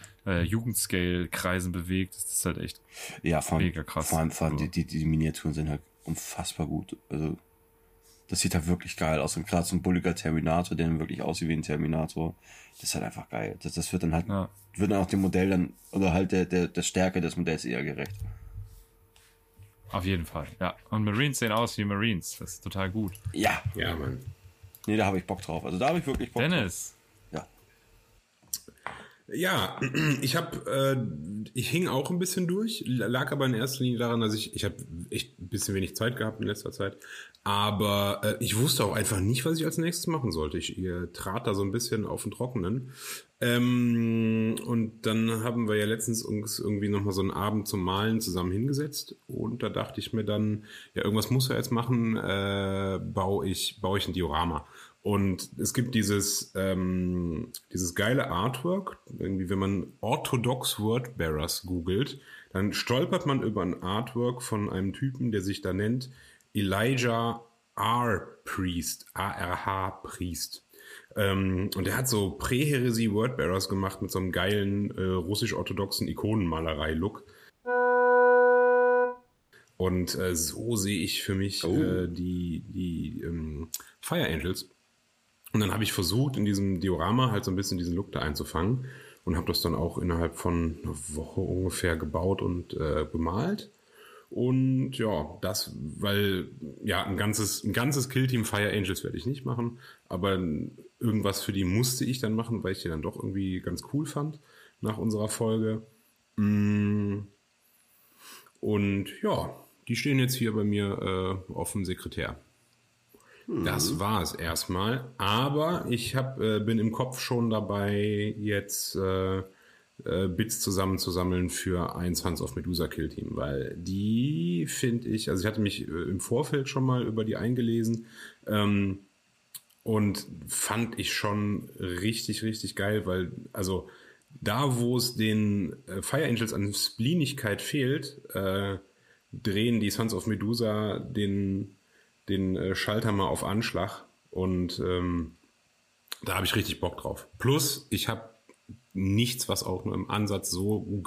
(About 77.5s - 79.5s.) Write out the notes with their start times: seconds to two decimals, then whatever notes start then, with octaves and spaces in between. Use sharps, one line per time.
77.67 B3 B4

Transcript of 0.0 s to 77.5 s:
äh, Jugendscale Kreisen bewegt, ist das halt echt Ja, vor allem, Mega krass. vor allem, vor allem Also- die, die, die Miniaturen sind halt unfassbar gut. Also, das sieht halt wirklich geil aus. Und gerade so ein bulliger Terminator, der dann wirklich aussieht wie ein Terminator, das ist halt einfach geil. Das, das wird dann halt, Ja. wird dann auch dem Modell dann, oder halt der, der, der Stärke des Modells eher gerecht. Auf jeden Fall. Ja. Und Marines sehen aus wie Marines. Das ist total gut. Ja, Ja, Mann. nee, da habe ich Bock drauf. Also da habe ich wirklich Bock Dennis, drauf. Ja. Ja, ich habe, äh, ich hing auch ein bisschen durch, lag aber in erster Linie daran, dass ich, ich habe echt ein bisschen wenig Zeit gehabt in letzter Zeit, aber äh, ich wusste auch einfach nicht, was ich als nächstes machen sollte. Ich äh, trat da so ein bisschen auf den Trockenen. Ähm, und dann haben wir ja letztens uns irgendwie nochmal so einen Abend zum Malen zusammen hingesetzt und da dachte ich mir dann, ja, irgendwas muss er jetzt machen, äh, baue ich, baue ich ein Diorama. Und es gibt dieses, ähm, dieses geile Artwork, irgendwie, wenn man Orthodox Wordbearers googelt, dann stolpert man über ein Artwork von einem Typen, der sich da nennt Elijah R. Priest, A-R-H Priest. Ähm, und er hat so Präheresie Wordbearers gemacht mit so einem geilen äh, russisch-orthodoxen Ikonenmalerei-Look.